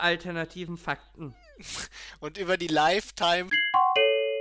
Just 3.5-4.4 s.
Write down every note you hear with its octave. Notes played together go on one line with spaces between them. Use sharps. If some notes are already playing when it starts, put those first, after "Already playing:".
G#6 C7 F#7
F#5 G5 C6 C#6
A4 C#5 C7 D#7 F#7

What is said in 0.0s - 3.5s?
alternativen Fakten. Und über die Lifetime